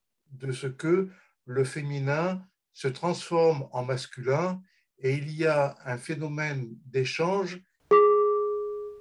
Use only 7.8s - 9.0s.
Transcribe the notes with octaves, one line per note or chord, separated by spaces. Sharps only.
G#4 D6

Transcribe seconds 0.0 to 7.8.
de ce que le féminin se transforme en masculin. Et il y a un phénomène d'échange